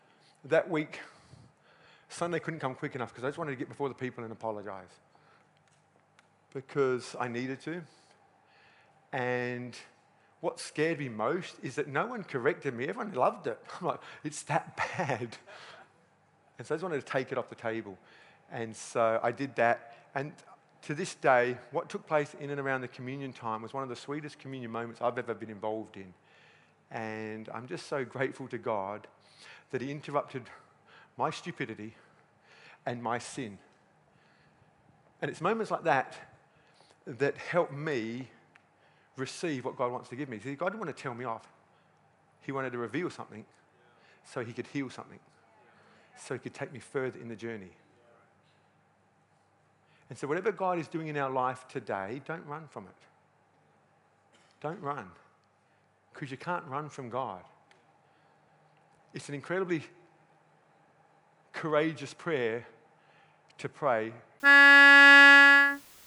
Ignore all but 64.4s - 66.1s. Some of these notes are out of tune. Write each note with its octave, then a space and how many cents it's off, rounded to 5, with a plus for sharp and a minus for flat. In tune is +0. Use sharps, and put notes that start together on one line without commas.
C#4 +25